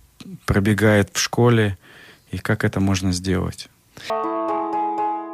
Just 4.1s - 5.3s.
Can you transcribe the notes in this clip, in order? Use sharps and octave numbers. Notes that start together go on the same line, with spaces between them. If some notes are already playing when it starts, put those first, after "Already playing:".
Already playing: A3 D#5 F#5
E4
G#3
G#3
G#3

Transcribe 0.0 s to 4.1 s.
пробегает в школе и как это можно сделать.